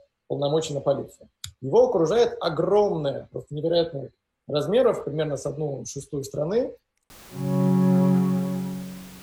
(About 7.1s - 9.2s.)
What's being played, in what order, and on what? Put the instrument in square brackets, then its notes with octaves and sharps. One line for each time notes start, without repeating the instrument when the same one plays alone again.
[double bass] C#3 F#3